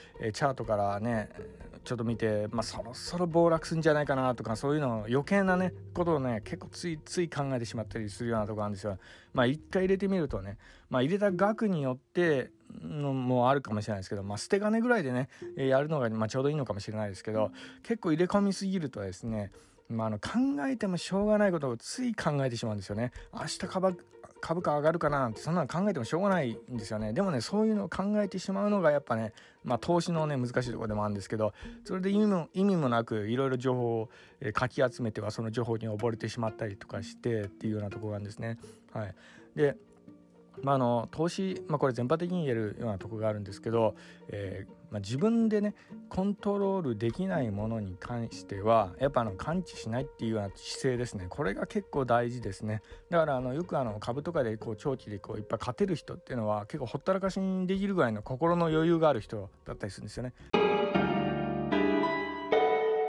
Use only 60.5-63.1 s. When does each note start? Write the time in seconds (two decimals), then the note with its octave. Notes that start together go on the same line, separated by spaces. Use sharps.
60.54 G3 A#3 G#4
60.95 D2 G3 D#4 F4
61.72 D4 E4 G4 G#4
62.03 B5
62.52 A4 D#5 F#5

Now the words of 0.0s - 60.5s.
えチャートからねちょっと見て、まあ、そろそろ暴落するんじゃないかなとかそういうの余計なねことをね結構ついつい考えてしまったりするようなとこあるんですよ。まあ一回入れてみるとね、まあ、入れた額によってのもあるかもしれないですけど、まあ、捨て金ぐらいでね、えやるのが、ま、ちょうどいいのかもしれないですけど結構入れ込みすぎるとですねまあ、あの考えてもしょうがないことをつい考えてしまうんですよね。明日株株価上がるかななんてそんなの考えてもしょうがないんですよね。でもねそういうのを考えてしまうのがやっぱね、まあ、投資のね難しいとこでもあるんですけどそれで意味も意味もなくいろいろ情報を、えかき集めてはその情報に溺れてしまったりとかしてっていうようなとこがあるんですね。はい、でまあ、あの投資、まあ、これ全般的に言えるようなとこがあるんですけど、えー、まあ、自分でねコントロールできないものに関してはやっぱあの感知しないっていうような姿勢ですね。これが結構大事ですね。だからあのよくあの株とかでこう長期でこういっぱい勝てる人っていうのは結構ほったらかしにできるぐらいの心の余裕がある人だったりするんですよね。